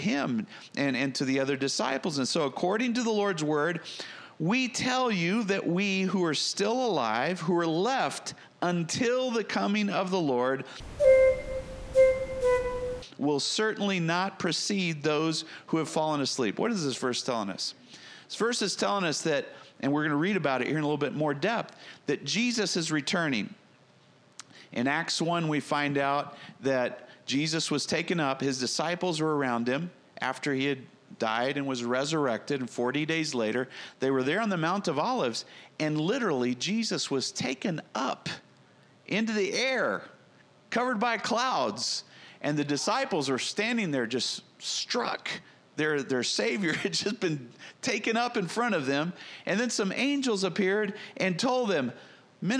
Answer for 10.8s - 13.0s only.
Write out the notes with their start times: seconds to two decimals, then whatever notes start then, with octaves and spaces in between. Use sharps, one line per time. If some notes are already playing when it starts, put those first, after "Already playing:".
11.00 D5
11.04 C5
11.95 C5
12.42 B4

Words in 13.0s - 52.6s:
will certainly not precede those who have fallen asleep. What is this verse telling us? This verse is telling us that, and we're going to read about it here in a little bit more depth, that Jesus is returning. In Acts 1, we find out that Jesus was taken up, his disciples were around him after he had died and was resurrected, and 40 days later, they were there on the Mount of Olives, and literally, Jesus was taken up into the air, covered by clouds, and the disciples were standing there just struck. Their, their Savior had just been taken up in front of them, and then some angels appeared and told them, Men